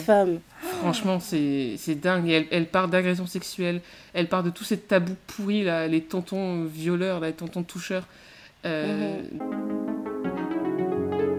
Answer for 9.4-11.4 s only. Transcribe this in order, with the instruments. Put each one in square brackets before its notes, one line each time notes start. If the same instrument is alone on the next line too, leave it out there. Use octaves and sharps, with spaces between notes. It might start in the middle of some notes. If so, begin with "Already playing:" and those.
Already playing: [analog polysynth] A3 C4 [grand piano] D#4 G#4
[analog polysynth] G#3 [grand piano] D#4
[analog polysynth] G#3 [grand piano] D#4
[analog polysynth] A3 [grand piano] D#4
[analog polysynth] A3 [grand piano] G#4
[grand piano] F#3 [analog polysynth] C#4
[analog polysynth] D#4
[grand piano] F#3
[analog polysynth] E4
[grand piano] C#3 [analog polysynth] F#4
[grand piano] F#3 [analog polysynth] F#4
[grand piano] F#2 [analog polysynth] G#4
[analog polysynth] G#4
[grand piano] C#3 [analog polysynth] A4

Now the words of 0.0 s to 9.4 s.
femme. Franchement, c'est dingue. Et elle, elle part d'agressions sexuelles, elle part de tous ces tabous pourris, là, les tontons violeurs, là, les tontons toucheurs. Euh, Mhm.